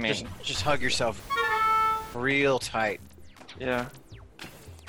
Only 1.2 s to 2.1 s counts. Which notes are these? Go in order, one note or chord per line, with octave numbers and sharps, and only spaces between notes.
C#6
A#4
A5
A4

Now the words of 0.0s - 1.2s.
mean, Just just hug yourself